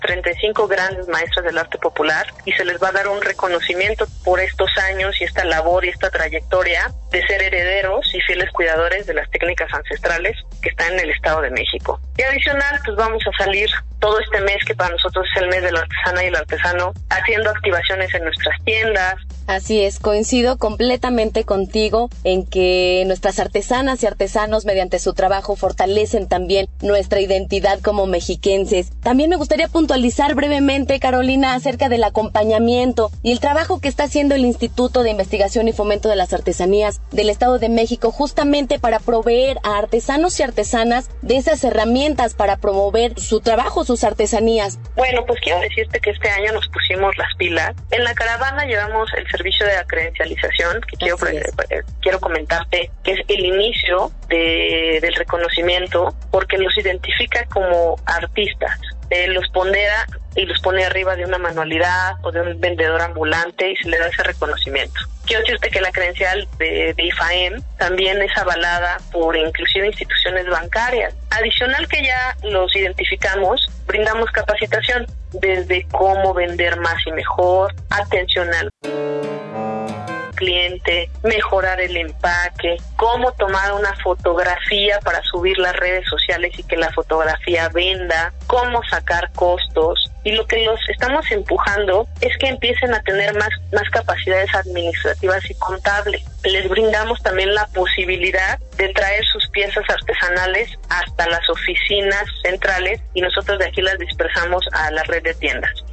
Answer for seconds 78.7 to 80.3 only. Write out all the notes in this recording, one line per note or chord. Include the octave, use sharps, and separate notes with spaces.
D3 C#4 D#4 A4
D#3 G#3
A2
E2 G#2
E3 C5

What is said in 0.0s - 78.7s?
35 grandes maestras del arte popular, y se les va a dar un reconocimiento por estos años y esta labor y esta trayectoria de ser herederos y fieles cuidadores de las técnicas ancestrales que están en el Estado de México. Y adicional, pues vamos a salir todo este mes, que para nosotros es el mes de la artesana y el artesano, haciendo activaciones en nuestras tiendas, Así es, coincido completamente contigo en que nuestras artesanas y artesanos mediante su trabajo fortalecen también nuestra identidad como mexiquenses. También me gustaría puntualizar brevemente, Carolina, acerca del acompañamiento y el trabajo que está haciendo el Instituto de Investigación y Fomento de las Artesanías del Estado de México justamente para proveer a artesanos y artesanas de esas herramientas para promover su trabajo, sus artesanías. Bueno, pues quiero decirte que este año nos pusimos las pilas. En la caravana llevamos el servicio de credencialización, que quiero, eh, quiero comentarte que es el inicio de, del reconocimiento porque los identifica como artistas. Eh, los pondera y los pone arriba de una manualidad o de un vendedor ambulante y se le da ese reconocimiento. Quiero decirte que la credencial de, de, IFAEM también es avalada por inclusive instituciones bancarias. Adicional que ya los identificamos, brindamos capacitación desde cómo vender más y mejor, atención al